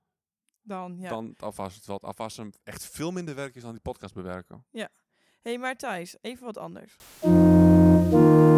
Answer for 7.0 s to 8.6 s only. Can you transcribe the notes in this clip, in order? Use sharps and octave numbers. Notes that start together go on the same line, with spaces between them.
F2 F3 D#4
D#3 A#3 F4